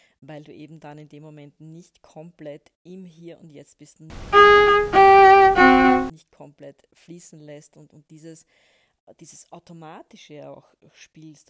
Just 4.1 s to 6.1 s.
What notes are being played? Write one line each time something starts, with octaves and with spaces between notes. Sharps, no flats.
G#4
G4
C4 F#4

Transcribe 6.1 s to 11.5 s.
nicht komplett fließen lässt und, und dieses dieses Automatische auch spielst.